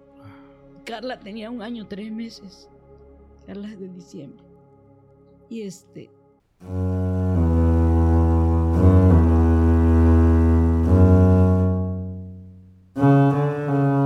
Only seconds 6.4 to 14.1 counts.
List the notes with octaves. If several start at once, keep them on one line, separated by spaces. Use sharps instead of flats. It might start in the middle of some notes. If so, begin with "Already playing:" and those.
F#2
E2
F#2
E2
F#2
C#3
D3
C#3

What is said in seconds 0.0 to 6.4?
Carla tenía un año, tres meses. Carla es de diciembre. Y este,